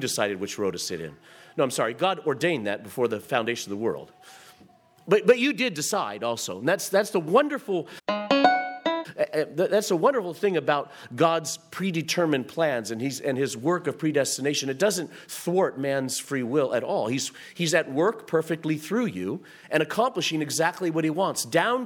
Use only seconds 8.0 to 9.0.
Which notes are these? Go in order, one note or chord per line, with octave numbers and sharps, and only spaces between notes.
G#3
C#4
F#5
E4